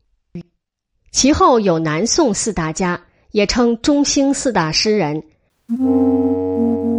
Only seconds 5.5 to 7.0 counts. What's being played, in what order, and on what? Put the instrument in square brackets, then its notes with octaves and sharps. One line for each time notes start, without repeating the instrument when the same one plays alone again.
[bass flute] A#3
[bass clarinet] F#2 [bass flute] C4
[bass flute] A#3
A#3